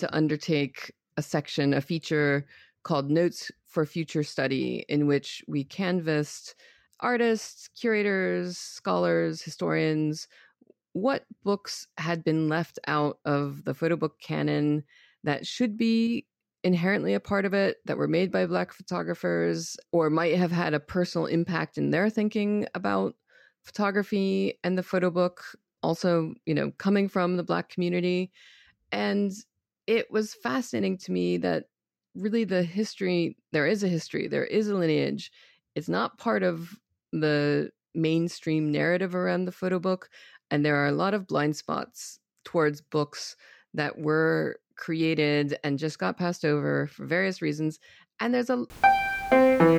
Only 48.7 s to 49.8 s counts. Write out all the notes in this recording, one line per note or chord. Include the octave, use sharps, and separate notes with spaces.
G5
C4
E3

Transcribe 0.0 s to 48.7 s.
to undertake a section, a feature called Notes for Future Study, in which we canvassed artists, curators, scholars, historians, what books had been left out of the photo book canon that should be inherently a part of it that were made by black photographers or might have had a personal impact in their thinking about photography and the photo book also you know coming from the black community. And it was fascinating to me that really the history there is a history there is a lineage. It's not part of the mainstream narrative around the photo book and there are a lot of blind spots towards books that were created and just got passed over for various reasons. And there's a